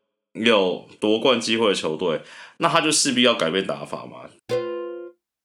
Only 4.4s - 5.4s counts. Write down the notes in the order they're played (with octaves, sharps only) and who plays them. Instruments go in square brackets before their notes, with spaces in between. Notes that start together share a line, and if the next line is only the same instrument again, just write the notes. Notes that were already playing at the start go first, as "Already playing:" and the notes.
[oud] F4 B4 C5